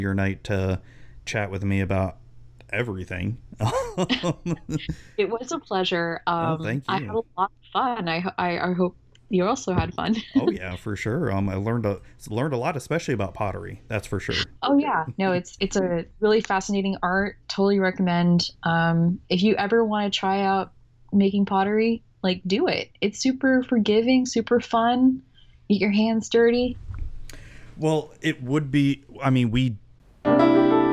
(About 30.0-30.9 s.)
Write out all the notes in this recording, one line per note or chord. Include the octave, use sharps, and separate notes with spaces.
C3 G3 A#3 D4
E4
G4
A4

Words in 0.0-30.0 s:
of your night to chat with me about everything. It was a pleasure. Um, Oh, thank I had a lot of fun. I, I, I hope you also had fun. oh yeah, for sure. Um, I learned a learned a lot, especially about pottery. That's for sure. oh yeah, no, it's it's a really fascinating art. Totally recommend. Um, if you ever want to try out making pottery, like do it. It's super forgiving, super fun. Get your hands dirty. Well, it would be. I mean, we